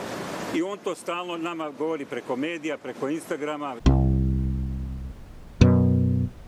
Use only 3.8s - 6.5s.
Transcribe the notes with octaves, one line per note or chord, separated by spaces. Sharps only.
C2
F#2 B2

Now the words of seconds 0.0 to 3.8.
I on to stalno nama govori preko medija, preko Instagrama,